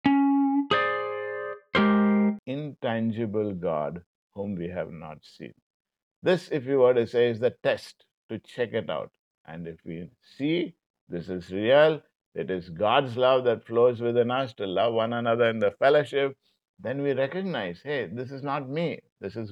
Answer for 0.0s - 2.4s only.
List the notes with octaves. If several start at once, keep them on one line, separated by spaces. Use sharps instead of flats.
C#4
G#4 C5 D5
G#3 G4 A#4 C5